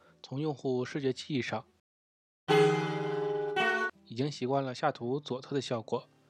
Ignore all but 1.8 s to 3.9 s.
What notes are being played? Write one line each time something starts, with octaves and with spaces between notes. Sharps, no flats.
D3 G4 G#4
A3 F#4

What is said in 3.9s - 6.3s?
已经习惯了下图左侧的效果，